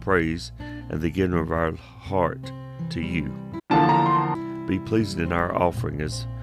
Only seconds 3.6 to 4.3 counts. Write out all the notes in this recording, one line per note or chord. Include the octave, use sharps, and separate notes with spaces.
E2 D3 F3 A#3 A5
A#5
C6